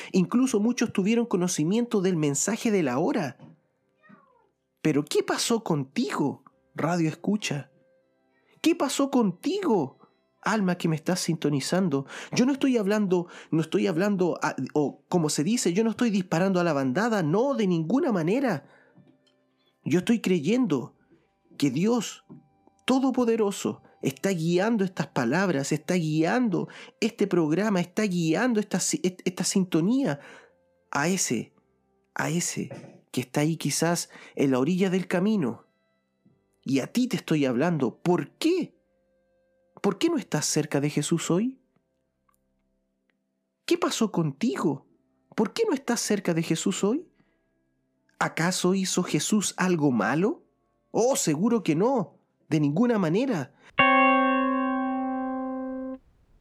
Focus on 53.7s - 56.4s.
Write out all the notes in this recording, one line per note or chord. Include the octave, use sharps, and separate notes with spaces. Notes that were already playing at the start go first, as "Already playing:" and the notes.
C4 C#5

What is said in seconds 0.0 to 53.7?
Incluso muchos tuvieron conocimiento del mensaje de la hora. Pero ¿qué pasó contigo, radio escucha? ¿Qué pasó contigo, alma que me estás sintonizando, yo no estoy hablando, no estoy hablando, o como se dice, yo no estoy disparando a la bandada, no, de ninguna manera. Yo estoy creyendo que Dios Todopoderoso está guiando estas palabras, está guiando este programa, está guiando esta, esta sintonía a ese, a ese que está ahí quizás en la orilla del camino. Y a ti te estoy hablando. ¿Por qué? ¿Por qué no estás cerca de Jesús hoy? ¿Qué pasó contigo? ¿Por qué no estás cerca de Jesús hoy? ¿Acaso hizo Jesús algo malo? Oh, seguro que no, de ninguna manera.